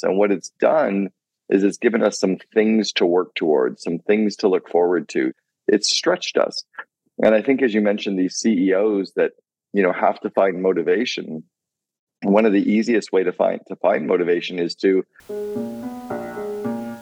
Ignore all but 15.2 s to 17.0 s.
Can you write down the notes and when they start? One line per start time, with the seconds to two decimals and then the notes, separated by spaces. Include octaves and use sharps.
15.29 G#3
15.55 A#2
15.83 B3
16.10 A#1
16.36 G#3
16.64 A#2